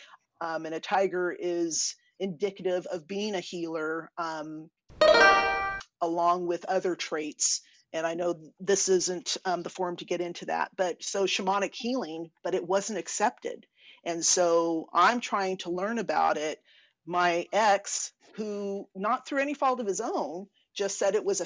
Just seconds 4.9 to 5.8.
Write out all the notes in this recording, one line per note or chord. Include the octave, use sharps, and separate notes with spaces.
D#5
E5
A#4
G4